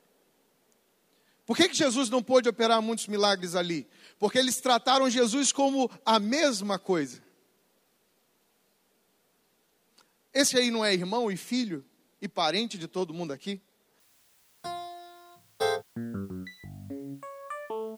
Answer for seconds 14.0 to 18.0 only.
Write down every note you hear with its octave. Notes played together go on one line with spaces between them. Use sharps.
F4
G#3 G4 A4 C5 E5 F5
A#2
G2
F#2
B6
G1
C#3
C#5
D5
A3